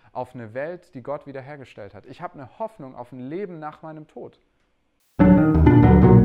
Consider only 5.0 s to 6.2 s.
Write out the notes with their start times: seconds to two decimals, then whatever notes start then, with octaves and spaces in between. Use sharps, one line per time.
5.19 D#1 F#3 D4
5.37 D#3
5.54 D#2
5.66 A#2 D4
5.82 D2 G2 D3 F#3
6.01 B1 A#2 F#3